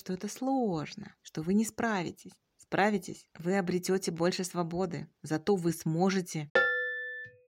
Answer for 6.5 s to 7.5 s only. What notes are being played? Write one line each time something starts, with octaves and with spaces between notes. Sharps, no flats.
B4 A6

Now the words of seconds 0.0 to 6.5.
что это сложно, что вы не справитесь. Справитесь, вы обретете больше свободы. Зато вы сможете,